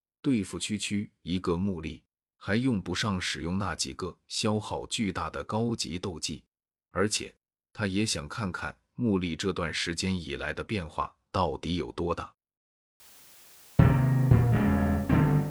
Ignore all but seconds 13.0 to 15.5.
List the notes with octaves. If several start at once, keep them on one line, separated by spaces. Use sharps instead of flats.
C3 D#3 A#3
A#2
E1 G2 C#3 G#3
G1 D3 D#3 C4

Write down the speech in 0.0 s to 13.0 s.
对付区区一个木力，还用不上使用那几个消耗巨大的高级斗技，而且他也想看看木力这段时间以来的变化到底有多大。